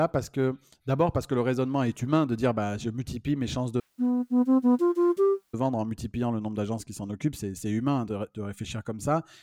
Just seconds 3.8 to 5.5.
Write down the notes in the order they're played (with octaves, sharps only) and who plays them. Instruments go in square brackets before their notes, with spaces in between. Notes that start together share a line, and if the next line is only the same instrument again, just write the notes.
[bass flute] B3
B3
C4
B3
F4
F4
G4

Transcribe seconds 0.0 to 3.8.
là parce que d'abord parce que le raisonnement est humain de dire bah je multiplie mes chances de